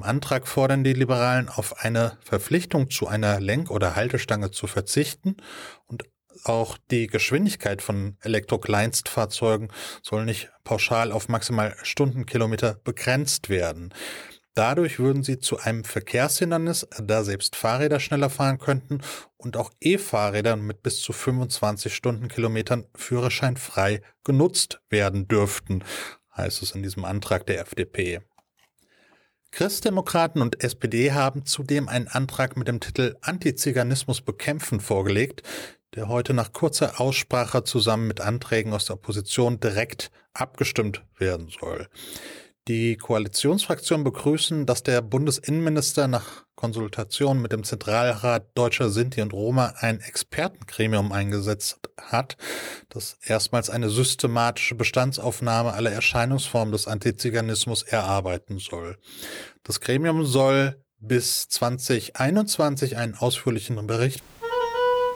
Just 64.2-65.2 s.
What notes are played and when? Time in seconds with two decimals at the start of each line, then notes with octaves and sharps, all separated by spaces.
64.43 A#4
64.51 B4
64.60 A#4
64.74 B4
64.94 B4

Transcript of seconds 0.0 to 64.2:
Antrag fordern die Liberalen auf eine Verpflichtung zu einer Lenk- oder Haltestange zu verzichten und auch die Geschwindigkeit von Elektrokleinstfahrzeugen soll nicht pauschal auf maximal Stundenkilometer begrenzt werden. Dadurch würden sie zu einem Verkehrshindernis, da selbst Fahrräder schneller fahren könnten und auch E-Fahrräder mit bis zu 25 Stundenkilometern führerscheinfrei genutzt werden dürften, heißt es in diesem Antrag der FDP. Christdemokraten und SPD haben zudem einen Antrag mit dem Titel Antiziganismus bekämpfen vorgelegt, der heute nach kurzer Aussprache zusammen mit Anträgen aus der Opposition direkt abgestimmt werden soll. Die Koalitionsfraktionen begrüßen, dass der Bundesinnenminister nach Konsultation mit dem Zentralrat Deutscher Sinti und Roma ein Expertengremium eingesetzt hat, das erstmals eine systematische Bestandsaufnahme aller Erscheinungsformen des Antiziganismus erarbeiten soll. Das Gremium soll bis 2021 einen ausführlichen Bericht